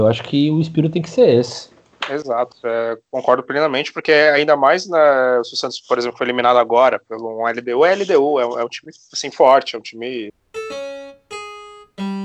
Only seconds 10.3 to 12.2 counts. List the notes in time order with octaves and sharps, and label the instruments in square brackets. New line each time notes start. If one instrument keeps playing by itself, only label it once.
[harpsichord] A4
C#4
G#4
G3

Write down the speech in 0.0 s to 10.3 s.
Eu acho que o espírito tem que ser esse. Exato, é, concordo plenamente, porque ainda mais na, se o Santos, por exemplo, foi eliminado agora pelo um LDU, é LDU, é, é um time assim, forte, é um time,